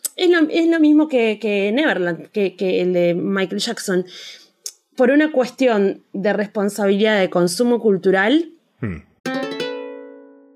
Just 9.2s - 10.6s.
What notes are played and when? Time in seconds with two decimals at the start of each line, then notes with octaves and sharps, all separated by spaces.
9.26 C4
9.34 C#4
9.43 A4
9.51 E5
9.60 B4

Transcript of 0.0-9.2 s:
Es lo, es lo mismo que, que Neverland, que, que el de Michael Jackson. Por una cuestión de responsabilidad de consumo cultural, Hmm.